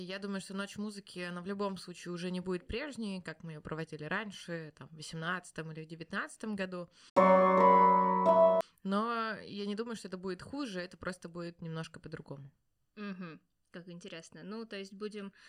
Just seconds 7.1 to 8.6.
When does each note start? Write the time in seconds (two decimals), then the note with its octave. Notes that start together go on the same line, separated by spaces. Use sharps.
7.16 F#3 C#5 D5 C6
7.57 A#4 B5
8.26 E5 B5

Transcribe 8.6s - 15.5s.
Но я не думаю, что это будет хуже, это просто будет немножко по-другому. Угу. Как интересно. Ну, то есть будем